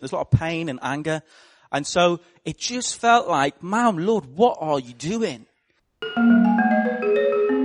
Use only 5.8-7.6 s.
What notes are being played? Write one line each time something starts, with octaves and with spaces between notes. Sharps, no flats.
A4
A#3
G3
G#5
A3
D#5
B4
G#4
C#5
G#4
C4